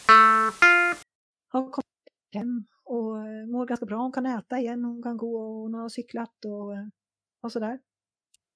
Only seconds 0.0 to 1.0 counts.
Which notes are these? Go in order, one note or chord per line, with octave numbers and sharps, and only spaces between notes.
A3
F4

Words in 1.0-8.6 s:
har kommit hem och eh, mår ganska bra. Hon kan äta igen, hon kan gå och hon har cyklat och, eh, och sådär.